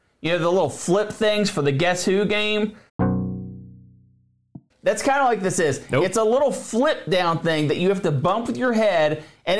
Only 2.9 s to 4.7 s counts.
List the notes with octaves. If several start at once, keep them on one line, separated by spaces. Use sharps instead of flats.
B1 F#2 F#4 C5 F#5